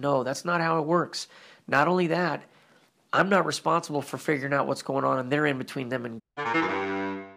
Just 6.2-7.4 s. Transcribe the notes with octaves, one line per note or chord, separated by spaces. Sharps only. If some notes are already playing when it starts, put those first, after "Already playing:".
D3
A#2
E3
F#2
G2